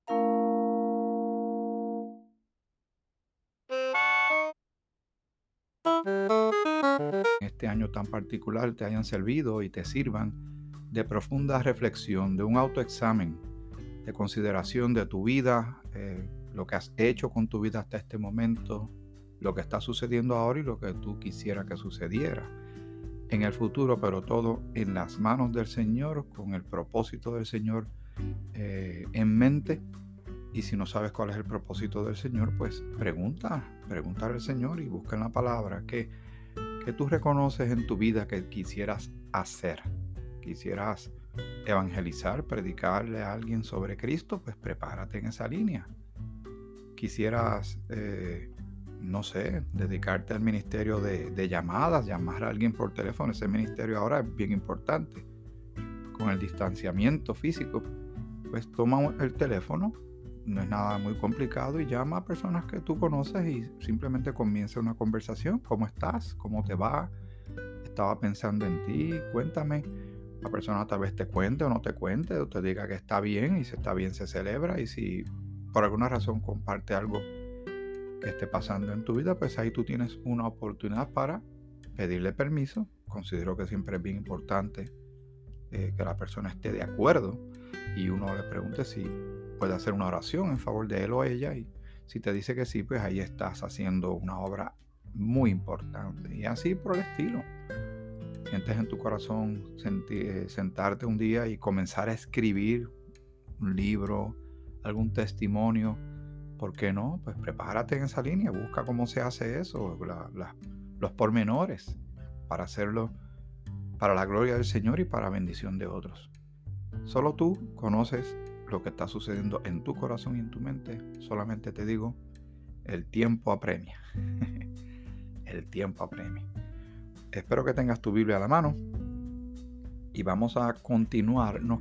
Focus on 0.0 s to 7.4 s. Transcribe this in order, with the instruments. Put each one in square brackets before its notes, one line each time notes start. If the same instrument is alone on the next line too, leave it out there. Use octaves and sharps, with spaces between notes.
[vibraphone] A3 C#4 E4 A#4 F5 A#5
[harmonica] C4
[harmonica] F#5 A5 [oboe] C#6
[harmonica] D#4
[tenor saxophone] E4
G3
A3
G#4
D#4
C#4
D3
G3
A#4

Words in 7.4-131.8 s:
este año tan particular te hayan servido y te sirvan de profunda reflexión, de un autoexamen, de consideración de tu vida, eh, lo que has hecho con tu vida hasta este momento, lo que está sucediendo ahora y lo que tú quisieras que sucediera en el futuro, pero todo en las manos del Señor, con el propósito del Señor eh, en mente y si no sabes cuál es el propósito del Señor, pues pregunta, pregunta al Señor y busca en la palabra que, que tú reconoces en tu vida que quisieras hacer. Quisieras evangelizar, predicarle a alguien sobre Cristo, pues prepárate en esa línea. Quisieras, eh, no sé, dedicarte al ministerio de, de llamadas, llamar a alguien por teléfono. Ese ministerio ahora es bien importante. Con el distanciamiento físico, pues toma el teléfono, no es nada muy complicado y llama a personas que tú conoces y simplemente comienza una conversación. ¿Cómo estás? ¿Cómo te va? Estaba pensando en ti, cuéntame. La persona tal vez te cuente o no te cuente o te diga que está bien y si está bien se celebra y si por alguna razón comparte algo que esté pasando en tu vida, pues ahí tú tienes una oportunidad para pedirle permiso. Considero que siempre es bien importante eh, que la persona esté de acuerdo y uno le pregunte si puede hacer una oración en favor de él o ella y si te dice que sí, pues ahí estás haciendo una obra muy importante. Y así por el estilo. Sientes en tu corazón eh, sentarte un día y comenzar a escribir un libro, algún testimonio. ¿Por qué no? Pues prepárate en esa línea, busca cómo se hace eso, los pormenores, para hacerlo para la gloria del Señor y para bendición de otros. Solo tú conoces lo que está sucediendo en tu corazón y en tu mente, solamente te digo, el tiempo apremia. el tiempo apremia. Espero que tengas tu Biblia a la mano y vamos a continuar. Nos